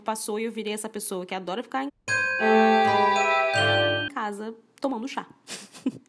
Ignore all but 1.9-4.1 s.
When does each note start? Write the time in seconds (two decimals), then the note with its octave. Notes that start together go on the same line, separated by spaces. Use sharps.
2.08 C5 G6 G#6 D#7
2.41 A3 G4
2.85 G#3 G#4 B4
3.16 E5 D#7
3.54 G#2 D3 F4 D5 G6 F7 G7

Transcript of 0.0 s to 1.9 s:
passou e eu virei essa pessoa que adora ficar em